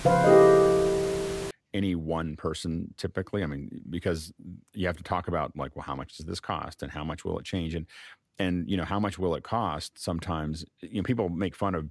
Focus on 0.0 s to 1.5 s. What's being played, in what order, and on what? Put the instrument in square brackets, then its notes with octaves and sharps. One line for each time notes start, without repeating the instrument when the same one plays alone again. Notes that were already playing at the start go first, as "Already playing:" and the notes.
[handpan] C#3 F3 B4 C5 F5
E4 G4 A4 D#5